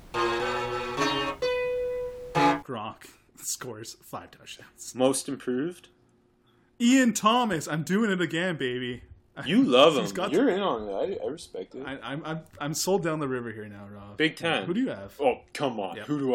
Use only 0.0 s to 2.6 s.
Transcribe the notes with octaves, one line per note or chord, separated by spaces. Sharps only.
A2
A#2
C3 D#4
B4
A#2 C#3 E3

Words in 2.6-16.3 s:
Gronk scores five touchdowns. Most improved? Ian Thomas, I'm doing it again, baby. You love him. got You're in on it. I, I respect it. I, I'm I'm I'm sold down the river here now, Rob. Big Ten. Who do you have? oh, come on. Yep. Who do